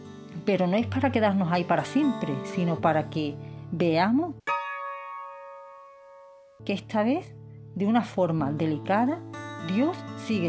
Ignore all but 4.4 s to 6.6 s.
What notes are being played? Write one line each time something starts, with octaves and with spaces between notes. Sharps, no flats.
C#5 A#5 D#6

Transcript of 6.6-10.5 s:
que esta vez de una forma delicada Dios sigue